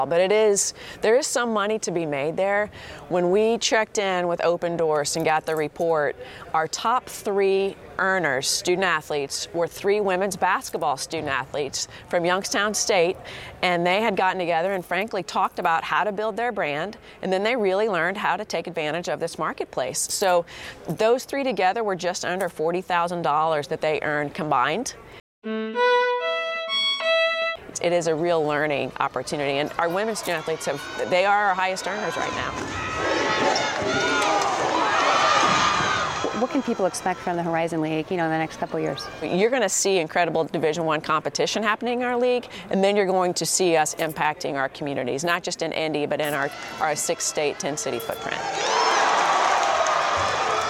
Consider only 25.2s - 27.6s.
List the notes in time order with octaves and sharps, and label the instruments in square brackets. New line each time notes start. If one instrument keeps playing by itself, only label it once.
[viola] A3
B4
E5
C#6
E5